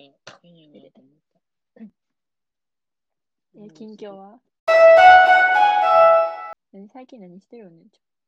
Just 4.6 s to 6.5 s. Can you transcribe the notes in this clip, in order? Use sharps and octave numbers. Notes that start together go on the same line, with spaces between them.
E5
F#5
F#5
G#5
E5